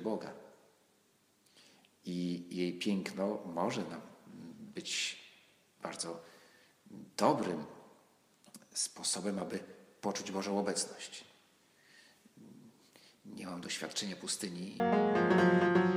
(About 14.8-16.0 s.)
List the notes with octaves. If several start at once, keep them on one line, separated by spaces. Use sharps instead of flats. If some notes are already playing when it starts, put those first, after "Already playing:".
Already playing: F#3 A#3
G#3
F3
F#3
F3
F3
F#3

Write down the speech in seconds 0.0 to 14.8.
Boga. I jej piękno może nam być bardzo dobrym sposobem, aby poczuć Bożą obecność. Nie mam doświadczenia pustyni.